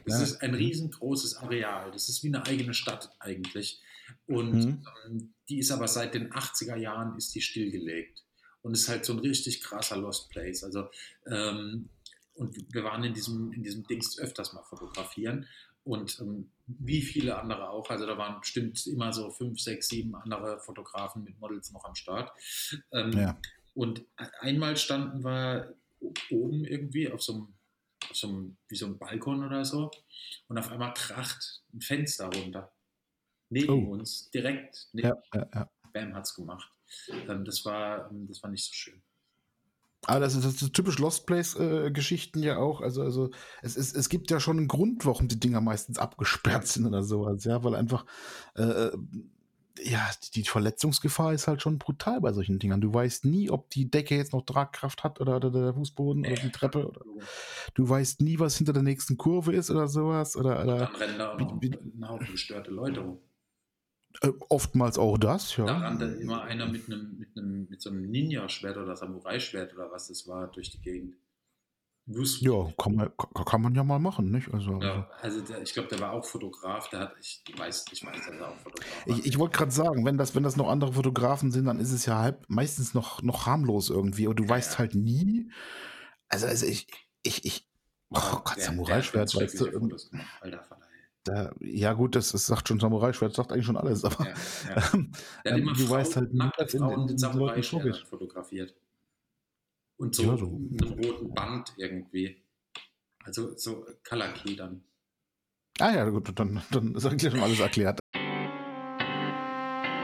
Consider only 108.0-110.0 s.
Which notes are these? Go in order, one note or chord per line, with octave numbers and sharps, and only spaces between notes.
D3 G3 B3 C4 D4 F#4
C#4
C4
D3 G3 B3 D4 F#4
D#3 F#3 B3 D4 F4